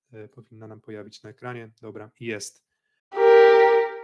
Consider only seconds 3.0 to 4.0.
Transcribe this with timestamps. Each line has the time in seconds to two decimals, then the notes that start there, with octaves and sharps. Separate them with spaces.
3.16 G4 A#4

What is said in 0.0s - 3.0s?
powinna nam pojawić na ekranie. Dobra, jest.